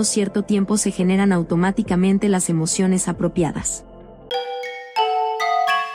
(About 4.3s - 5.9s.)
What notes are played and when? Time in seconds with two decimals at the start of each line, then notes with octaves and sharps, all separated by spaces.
4.31 B4 G5
4.63 A#6 C#7
4.96 A4 F#5 A5
5.40 F5 F#5 D#6 B6
5.67 C#6 G#6 A6 D7 E7 F#7